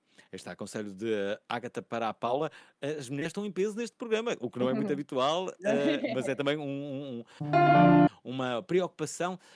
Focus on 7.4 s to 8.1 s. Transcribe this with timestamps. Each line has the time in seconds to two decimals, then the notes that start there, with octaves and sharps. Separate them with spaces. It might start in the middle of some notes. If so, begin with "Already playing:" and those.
Already playing: D3
7.53 F4
7.66 F4
7.75 F3 D4